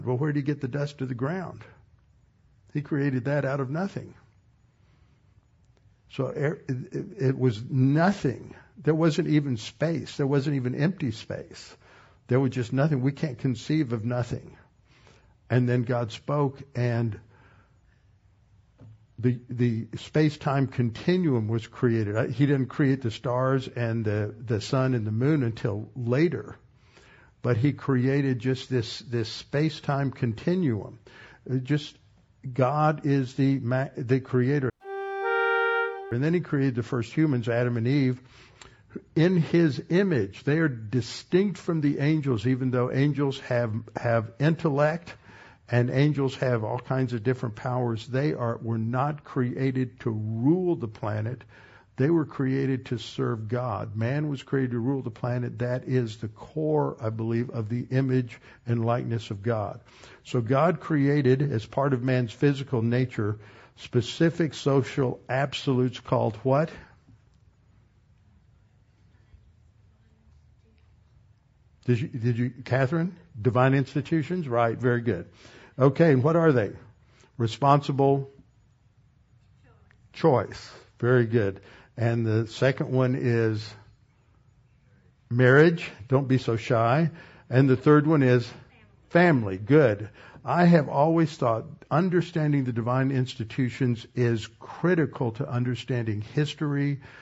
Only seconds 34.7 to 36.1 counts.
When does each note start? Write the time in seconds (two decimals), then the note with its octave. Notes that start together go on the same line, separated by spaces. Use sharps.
34.85 G4
35.24 A#4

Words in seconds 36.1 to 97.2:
And then he created the first humans, Adam and Eve, in his image. They are distinct from the angels, even though angels have, have intellect and angels have all kinds of different powers. They are, were not created to rule the planet. They were created to serve God. Man was created to rule the planet. That is the core, I believe, of the image and likeness of God. So God created, as part of man's physical nature, specific social absolutes called what? Did you, did you, Catherine? Divine institutions? Right, very good. Okay, and what are they? Responsible choice. Very good. And the second one is marriage. Don't be so shy. And the third one is family. Good. I have always thought understanding the divine institutions is critical to understanding history,